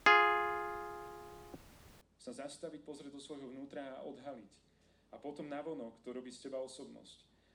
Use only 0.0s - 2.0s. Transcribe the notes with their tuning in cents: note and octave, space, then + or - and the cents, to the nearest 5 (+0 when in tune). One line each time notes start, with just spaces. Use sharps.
F4 +0 G#4 +0